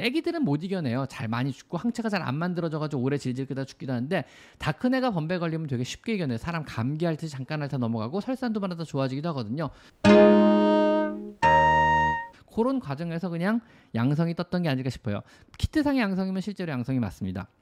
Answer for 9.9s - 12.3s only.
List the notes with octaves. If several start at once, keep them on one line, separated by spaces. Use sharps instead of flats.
G#3 D#4 F4
D#2 A#5